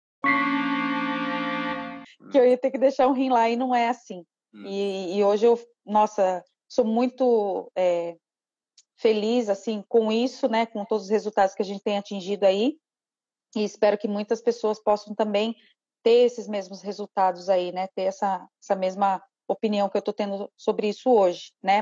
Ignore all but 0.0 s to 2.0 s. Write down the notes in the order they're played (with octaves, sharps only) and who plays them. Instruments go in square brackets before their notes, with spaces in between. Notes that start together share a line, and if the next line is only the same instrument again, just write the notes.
[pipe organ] F3 A#3 D4 [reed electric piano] C#4 [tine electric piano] C#6 B6 C7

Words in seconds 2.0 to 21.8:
que eu ia ter que deixar um rim lá e não é assim. Hum. E, e, hoje eu, nossa, sou muito é, feliz assim com isso, né, com todos os resultados que a gente tem atingido aí e espero que muitas pessoas possam também ter esses mesmos resultados aí, né? Ter essa, essa mesma opinião que eu estou tendo sobre isso hoje, né?